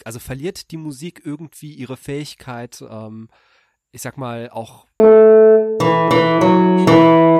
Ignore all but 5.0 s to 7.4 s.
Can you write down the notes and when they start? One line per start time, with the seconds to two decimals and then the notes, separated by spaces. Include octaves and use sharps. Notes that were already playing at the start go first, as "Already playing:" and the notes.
Already playing: A3
5.80 E3
6.11 E3
6.41 F#3
6.87 E3